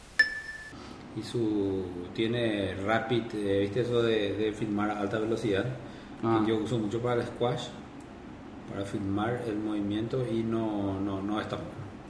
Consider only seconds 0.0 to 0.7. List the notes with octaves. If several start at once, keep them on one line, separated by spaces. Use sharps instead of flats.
A6